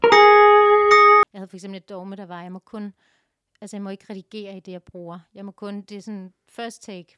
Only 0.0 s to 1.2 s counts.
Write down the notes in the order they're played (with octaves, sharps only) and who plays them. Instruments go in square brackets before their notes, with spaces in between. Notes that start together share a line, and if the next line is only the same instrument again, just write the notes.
[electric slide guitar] A#4
[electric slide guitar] G#4 [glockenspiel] D#6 A#6 C#7
[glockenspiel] D#6 A#6 C#7